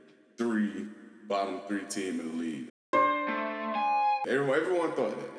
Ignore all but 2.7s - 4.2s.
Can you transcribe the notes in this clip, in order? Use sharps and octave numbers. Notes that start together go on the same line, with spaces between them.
D4 C5
A3
G#5